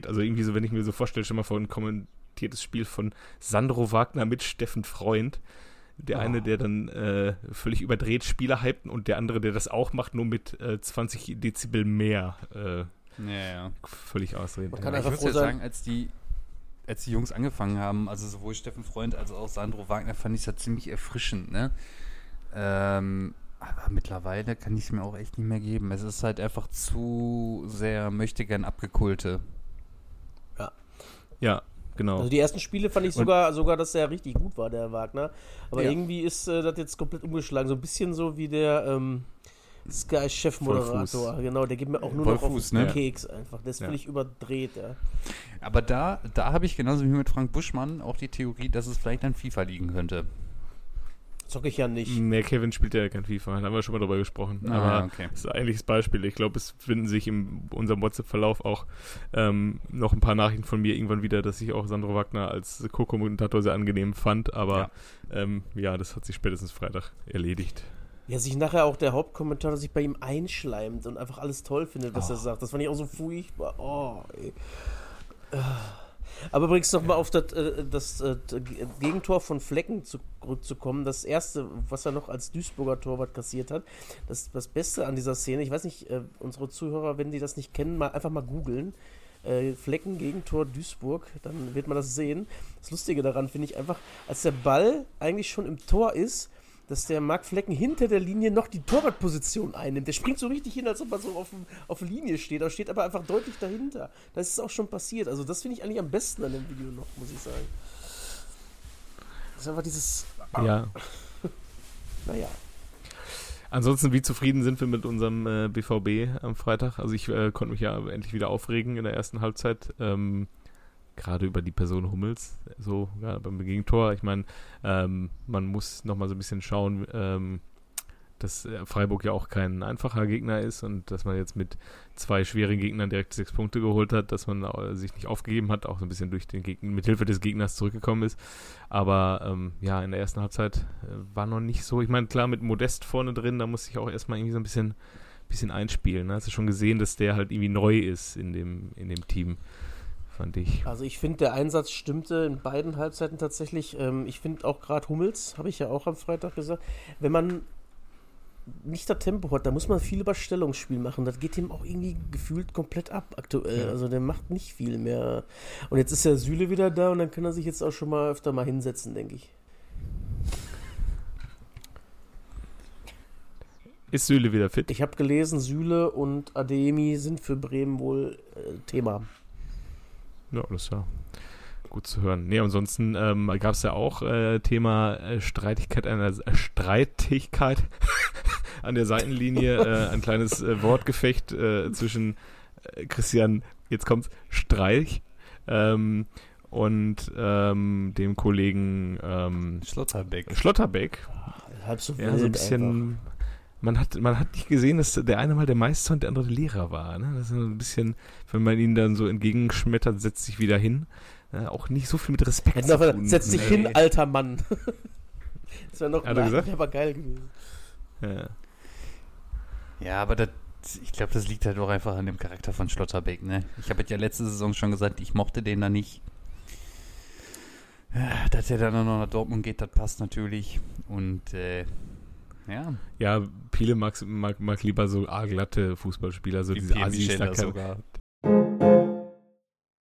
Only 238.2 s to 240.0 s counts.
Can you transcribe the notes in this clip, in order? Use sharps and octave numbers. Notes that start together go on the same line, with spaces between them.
D3 F3 G#3
D3 F3 G#3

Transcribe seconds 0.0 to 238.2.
Also irgendwie so, wenn ich mir so vorstelle, schon mal vor ein kommentiertes Spiel von Sandro Wagner mit Steffen Freund. Der oh. eine, der dann äh, völlig überdreht Spieler hypt und der andere, der das auch macht, nur mit äh, 20 Dezibel mehr. Äh, ja, ja. Völlig ausreden. Man kann ja. Ich würde ja sagen, als die, als die Jungs angefangen haben, also sowohl Steffen Freund als auch Sandro Wagner, fand ich es ja ziemlich erfrischend, ne? Ähm, aber mittlerweile kann ich es mir auch echt nicht mehr geben. Es ist halt einfach zu sehr möchte gern abgekulte. Ja. Ja, Genau. Also die ersten Spiele fand ich sogar, sogar, dass er richtig gut war, der Wagner. Aber ja. irgendwie ist äh, das jetzt komplett umgeschlagen. So ein bisschen so wie der ähm, Sky-Chef-Moderator. Genau, der gibt mir auch nur Vollfuß, noch auf den ne? Keks einfach. Der ist ja. völlig überdreht, ja. Aber da, da habe ich genauso wie mit Frank Buschmann auch die Theorie, dass es vielleicht an FIFA liegen könnte. Zocke ich ja nicht. Nee, Kevin spielt ja kein FIFA, da haben wir schon mal drüber gesprochen. Ah, Aber okay. das ist eigentlich das Beispiel. Ich glaube, es finden sich in unserem WhatsApp-Verlauf auch ähm, noch ein paar Nachrichten von mir irgendwann wieder, dass ich auch Sandro Wagner als Co-Kommentator sehr angenehm fand. Aber ja. Ähm, ja, das hat sich spätestens Freitag erledigt. Ja, sich nachher auch der Hauptkommentator sich bei ihm einschleimt und einfach alles toll findet, was oh. er sagt. Das fand ich auch so furchtbar. Oh, ey. Aber übrigens nochmal auf das, äh, das, äh, Gegentor von Flecken zurückzukommen. Das erste, was er noch als Duisburger Torwart kassiert hat. Das, das Beste an dieser Szene, ich weiß nicht, äh, unsere Zuhörer, wenn die das nicht kennen, mal einfach mal googeln. Flecken Gegentor Duisburg, dann wird man das sehen. Das Lustige daran finde ich einfach, als der Ball eigentlich schon im Tor ist, dass der Mark Flecken hinter der Linie noch die Torwartposition einnimmt. Der springt so richtig hin, als ob er so auf, auf Linie steht. Er steht aber einfach deutlich dahinter. Das ist auch schon passiert. Also das finde ich eigentlich am besten an dem Video noch, muss ich sagen. Das ist einfach dieses... Ja. naja. Ansonsten, wie zufrieden sind wir mit unserem äh, BVB am Freitag? Also ich äh, konnte mich ja endlich wieder aufregen in der ersten Halbzeit. Ähm, gerade über die Person Hummels, so ja, beim Gegentor. Ich meine, ähm, man muss noch mal so ein bisschen schauen, ähm, dass äh, Freiburg ja auch kein einfacher Gegner ist und dass man jetzt mit zwei schweren Gegnern direkt sechs Punkte geholt hat, dass man sich nicht aufgegeben hat, auch so ein bisschen durch den Gegner, mit Hilfe des Gegners zurückgekommen ist. Aber ähm, ja, in der ersten Halbzeit äh, war noch nicht so. Ich meine, klar, mit Modest vorne drin, da muss ich auch erstmal irgendwie so ein bisschen, bisschen einspielen. Ne? Hast du schon gesehen, dass der halt irgendwie neu ist in dem, in dem Team fand ich. Also ich finde, der Einsatz stimmte in beiden Halbzeiten tatsächlich. Ähm, ich finde auch gerade Hummels, habe ich ja auch am Freitag gesagt, wenn man nicht das Tempo hat, da muss man viel Überstellungsspiel machen. Das geht ihm auch irgendwie gefühlt komplett ab aktuell. Ja. Also der macht nicht viel mehr. Und jetzt ist ja Süle wieder da und dann kann er sich jetzt auch schon mal öfter mal hinsetzen, denke ich. Ist Süle wieder fit? Ich habe gelesen, Süle und Ademi sind für Bremen wohl äh, Thema. Ja, das ist ja gut zu hören. Nee, ansonsten ähm, gab es ja auch äh, Thema äh, Streitigkeit einer äh, Streitigkeit an der Seitenlinie, äh, ein kleines Wortgefecht zwischen Christian, jetzt kommt's, Streich ähm, und ähm, dem Kollegen ähm, Schlotterbeck. Schlotterbeck. Halb so ja, so ein bisschen. Einfach. Man hat, man hat nicht gesehen, dass der eine mal der Meister und der andere der Lehrer war. Ne? Das ist ein bisschen, wenn man ihn dann so entgegenschmettert, setzt sich wieder hin. Äh, auch nicht so viel mit Respekt. zu tun. Setz dich hin, alter Mann. das wäre noch Hat er aber geil gewesen. Ja, ja aber das, ich glaube, das liegt halt auch einfach an dem Charakter von Schlotterbeck. Ne? Ich habe ja letzte Saison schon gesagt, ich mochte den da nicht. Ja, dass er dann noch nach Dortmund geht, das passt natürlich. Und äh, ja. Ja, Piele mag, mag, mag lieber so glatte Fußballspieler, so Wie diese Assis, da kann,